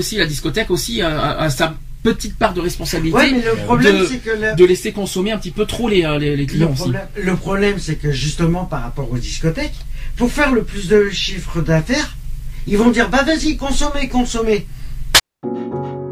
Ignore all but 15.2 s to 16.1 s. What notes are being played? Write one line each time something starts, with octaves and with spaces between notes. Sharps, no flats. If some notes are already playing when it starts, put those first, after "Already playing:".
A#2 F#3 B3 C#4
F#2 C#3 F#3 B3 C#4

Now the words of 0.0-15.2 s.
aussi la discothèque aussi a, a- a sa petite part de responsabilité Ouais, mais le problème de- c'est que la- de laisser consommer un petit peu trop les, euh, les, les le clients aussi. le problème c'est que justement par rapport aux discothèques, pour faire le plus de chiffre d'affaires, ils vont dire bah vas-y consommez, consommez.